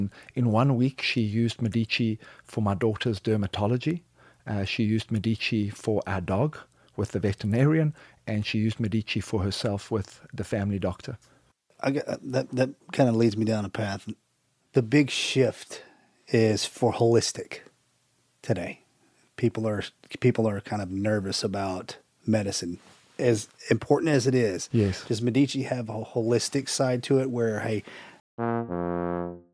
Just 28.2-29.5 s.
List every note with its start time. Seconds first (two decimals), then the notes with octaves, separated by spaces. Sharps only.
28.38 A#2
28.70 F2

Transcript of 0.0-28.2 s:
And in one week, she used Medici for my daughter's dermatology. Uh, she used Medici for our dog with the veterinarian, and she used Medici for herself with the family doctor. I get, uh, that that kind of leads me down a path. The big shift is for holistic today. People are people are kind of nervous about medicine. As important as it is, Yes. does Medici have a holistic side to it where hey,